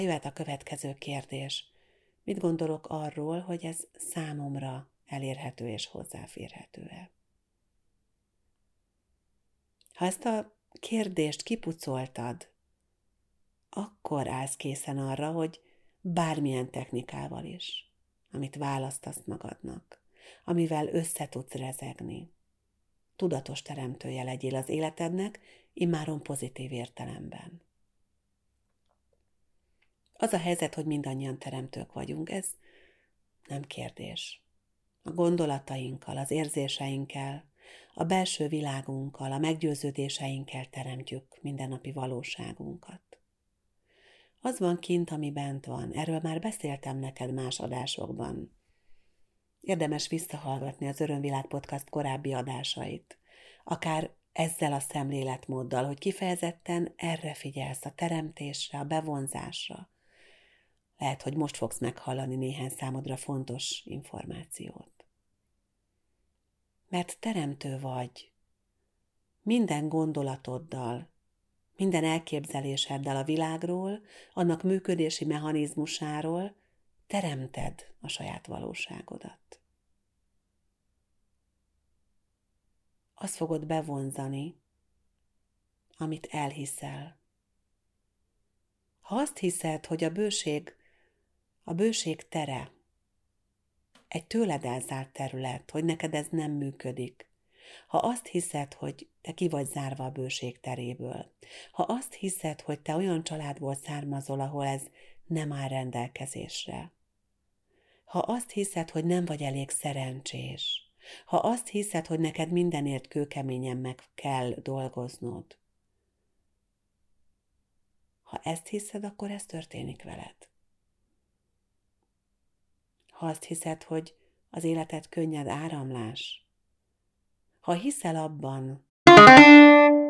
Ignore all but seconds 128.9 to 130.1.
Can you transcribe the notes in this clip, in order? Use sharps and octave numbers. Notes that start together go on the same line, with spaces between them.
F4
G#3
C4
D4